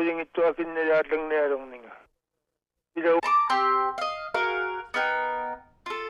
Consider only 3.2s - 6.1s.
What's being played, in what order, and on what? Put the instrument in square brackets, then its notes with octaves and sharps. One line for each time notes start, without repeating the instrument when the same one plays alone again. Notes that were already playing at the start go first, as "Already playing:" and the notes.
[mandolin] A5 A#5 C6 D6
C4 G4 C6
D#5 F5
F#4 G#4 A#4 F5
B3 D#4 A#4 G5
F4 A4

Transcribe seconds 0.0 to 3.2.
yung ito akin na yatang niya rangan nga. Ilaw